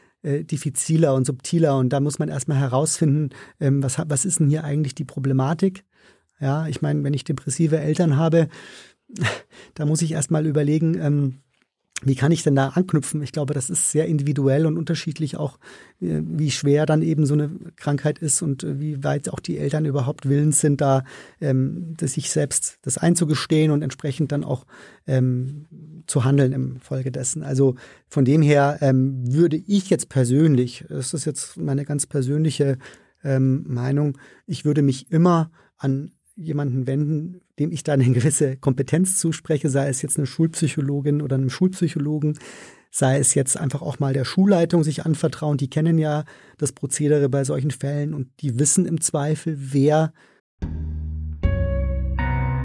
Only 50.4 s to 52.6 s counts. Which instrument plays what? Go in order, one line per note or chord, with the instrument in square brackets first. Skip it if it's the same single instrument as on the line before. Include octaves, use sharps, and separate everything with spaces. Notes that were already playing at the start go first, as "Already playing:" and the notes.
[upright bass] D#2
[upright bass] C2 F#2 [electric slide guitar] C#5
[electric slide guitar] C3 B3 A#5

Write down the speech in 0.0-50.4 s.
äh, diffiziler und subtiler und da muss man erstmal herausfinden, ähm, was, was ist denn hier eigentlich die Problematik? Ja, ich meine, wenn ich depressive Eltern habe, da muss ich erstmal überlegen, ähm, wie kann ich denn da anknüpfen? Ich glaube, das ist sehr individuell und unterschiedlich auch, äh, wie schwer dann eben so eine Krankheit ist und äh, wie weit auch die Eltern überhaupt willens sind, da ähm, sich selbst das einzugestehen und entsprechend dann auch ähm, zu handeln im Folge dessen. Also von dem her ähm, würde ich jetzt persönlich, das ist jetzt meine ganz persönliche ähm, Meinung, ich würde mich immer an jemanden wenden, dem ich da eine gewisse Kompetenz zuspreche, sei es jetzt eine Schulpsychologin oder einem Schulpsychologen, sei es jetzt einfach auch mal der Schulleitung sich anvertrauen. Die kennen ja das Prozedere bei solchen Fällen und die wissen im Zweifel, wer